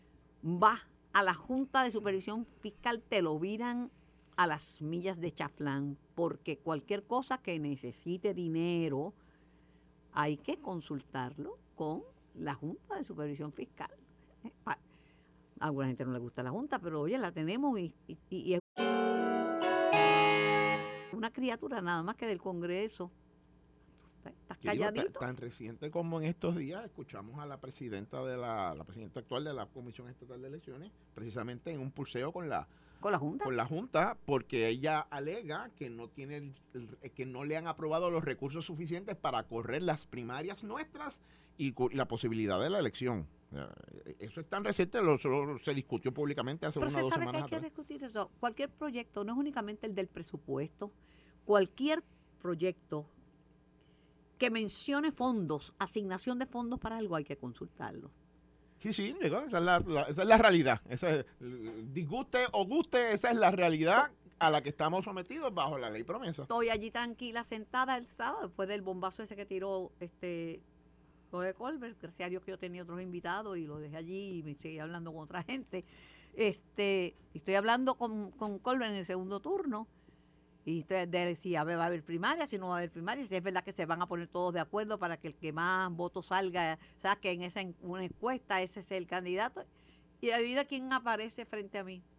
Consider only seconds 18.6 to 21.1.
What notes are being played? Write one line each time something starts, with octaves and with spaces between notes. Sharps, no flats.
G3 A#3 C#4 A4 C5 F#5
C#3 E4
F#4 C#5 E5 B5
D#3 G#4 C5 D#5 G#5 A5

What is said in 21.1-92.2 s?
una criatura nada más que del Congreso. Estás Sí, digo, tan, calladito. tan reciente como en estos días escuchamos a la presidenta de la, la presidenta actual de la Comisión Estatal de Elecciones, precisamente en un pulseo con la Con la Junta. con la Junta, porque ella alega que no tiene el- el- que no le han aprobado los recursos suficientes para correr las primarias nuestras y la posibilidad de la elección. Eh, Eso es tan reciente, lo, solo se discutió públicamente hace Pero una o dos sabe que semanas hay que discutir eso. Cualquier proyecto, no es únicamente el del presupuesto, cualquier proyecto que mencione fondos, asignación de fondos para algo, hay que consultarlo. Sí, sí, esa es la, la- esa es la realidad. Esa es, disguste o guste, esa es la realidad a la que estamos sometidos bajo la ley promesa. Estoy allí tranquila, sentada el sábado, después del bombazo ese que tiró este Jorge Colbert. Gracias a Dios que yo tenía otros invitados y lo dejé allí y me seguí hablando con otra gente. Este, estoy hablando con, con Colbert en el segundo turno. Y usted decía, va a haber primaria, si no va a haber primaria, si es verdad que se van a poner todos de acuerdo para que el que más votos salga, saque en esa en- una encuesta, ese es el candidato. Y adivina quién aparece frente a mí.